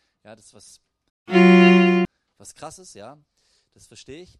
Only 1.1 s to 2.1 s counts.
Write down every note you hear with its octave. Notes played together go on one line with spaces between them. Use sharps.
F#3 F4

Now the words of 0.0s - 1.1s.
Ja, das ist was,